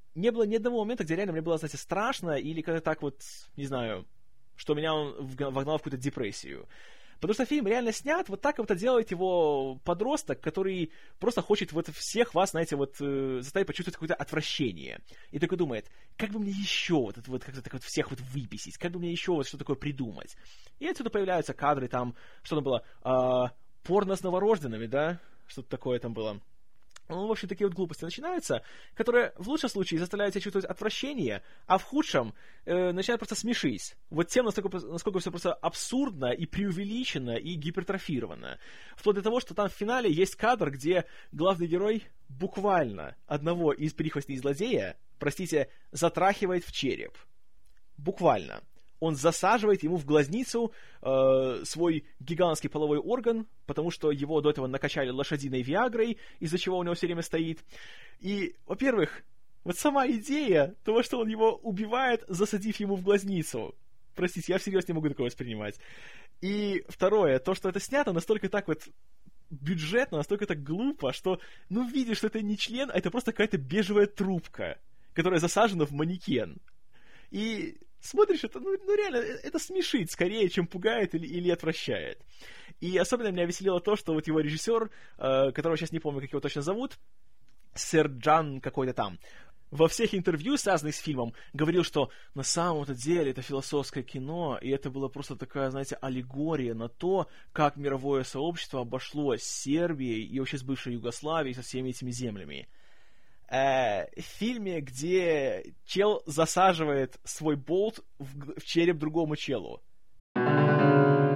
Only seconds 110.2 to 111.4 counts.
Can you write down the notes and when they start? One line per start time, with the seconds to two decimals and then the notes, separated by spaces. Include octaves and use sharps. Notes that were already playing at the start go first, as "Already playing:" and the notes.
110.36 B2
110.46 D3
110.57 D3
110.68 D3
110.79 C#3